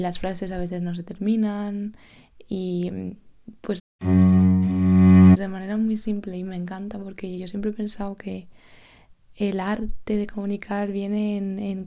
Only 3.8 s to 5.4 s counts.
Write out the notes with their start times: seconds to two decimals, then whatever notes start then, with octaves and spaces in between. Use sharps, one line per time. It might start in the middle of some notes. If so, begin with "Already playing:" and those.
4.03 F#2
4.67 F#2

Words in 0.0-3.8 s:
las frases a veces no se terminan y pues